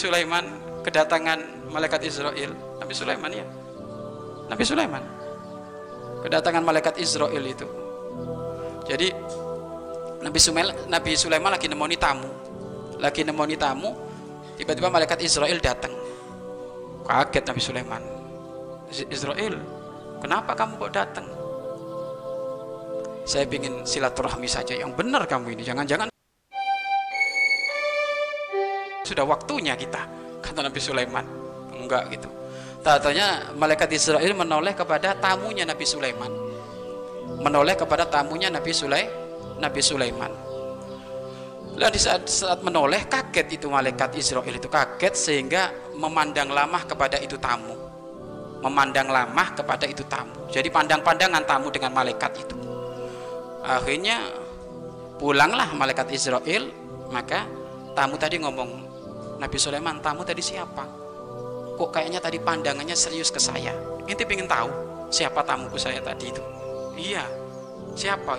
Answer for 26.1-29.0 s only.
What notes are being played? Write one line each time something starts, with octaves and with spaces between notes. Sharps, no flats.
G5
C#7
D5
G4